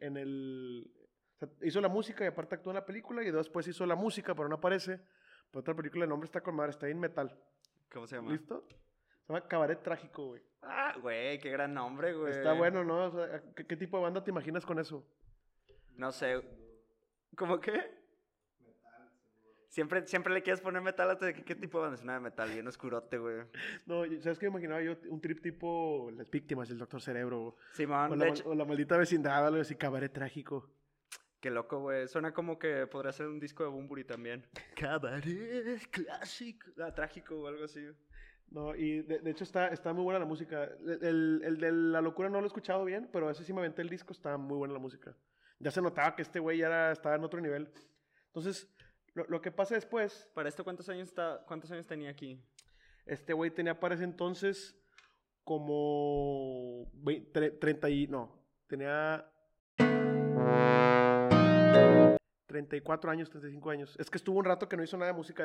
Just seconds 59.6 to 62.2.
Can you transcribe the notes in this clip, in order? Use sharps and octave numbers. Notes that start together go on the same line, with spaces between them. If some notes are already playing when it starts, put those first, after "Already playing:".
D3 A3 B3
B2
A#2 F3 G3 D#4
B2 G#4 C#5 D#5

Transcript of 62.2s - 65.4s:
34 años, 35 años. Es que estuvo un rato que no hizo nada de música.